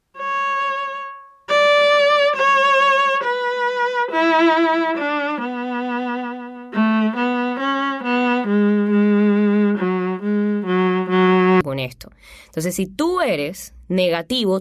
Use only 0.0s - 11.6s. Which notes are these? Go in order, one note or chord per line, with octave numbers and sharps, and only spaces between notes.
C#5
D5
C#5
B4
E4
D4
B3
A3
B3
C#4
B3
G#3
G#3
F#3
G#3
F#3
F#3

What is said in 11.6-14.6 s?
con esto. Entonces, si tú eres negativo,